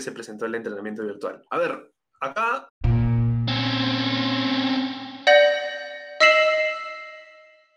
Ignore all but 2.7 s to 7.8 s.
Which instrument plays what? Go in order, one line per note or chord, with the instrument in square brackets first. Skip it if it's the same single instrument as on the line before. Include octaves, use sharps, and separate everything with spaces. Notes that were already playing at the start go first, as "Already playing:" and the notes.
[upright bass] A#2
[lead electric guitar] C4 C#4
[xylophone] D5 F#5 G6 A#6 F#7
D#5 E6 B6 C7 E7 F#7